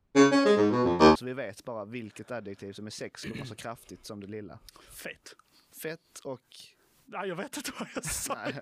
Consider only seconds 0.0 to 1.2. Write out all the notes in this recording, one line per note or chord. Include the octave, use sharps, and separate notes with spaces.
C#3
C#4
G#3
G#2
B2
F2
D#2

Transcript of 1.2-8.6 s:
Så vi vet bara vilket adjektiv som är sex gånger så kraftigt som det lilla. Fett. Fett och... Nej, jag vet inte vad jag sa.